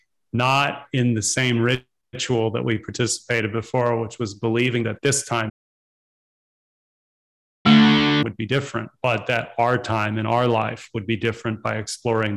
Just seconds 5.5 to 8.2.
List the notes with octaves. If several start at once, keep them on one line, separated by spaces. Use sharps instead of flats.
D3 A3 F#4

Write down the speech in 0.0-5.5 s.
not in the same ritual that we participated before, which was believing that this time